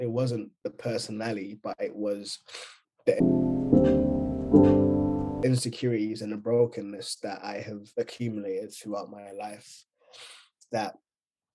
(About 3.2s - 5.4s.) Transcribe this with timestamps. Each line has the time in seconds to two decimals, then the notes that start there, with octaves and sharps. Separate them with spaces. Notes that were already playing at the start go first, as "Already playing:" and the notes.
Already playing: C3 F3 G#3 D4
3.72 D#2 D3 G3 C4
4.52 G2 D3 G3 C4 G4